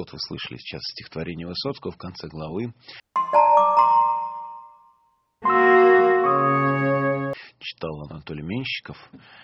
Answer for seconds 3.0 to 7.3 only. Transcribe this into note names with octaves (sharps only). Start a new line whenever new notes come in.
C6
D5 A5 A#5
D6
A#5 C6
A#3 F#4 C6 E6
C#3 C#5 C#6 D#6